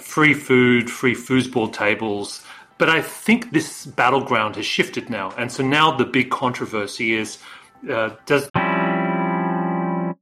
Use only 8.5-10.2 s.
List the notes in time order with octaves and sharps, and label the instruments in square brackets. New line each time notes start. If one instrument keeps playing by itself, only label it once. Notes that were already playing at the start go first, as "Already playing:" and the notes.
[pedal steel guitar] F3 G3 C4 C#4 E4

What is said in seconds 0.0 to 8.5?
free food, free foosball tables. But I think this battleground has shifted now. And so now the big controversy is uh, does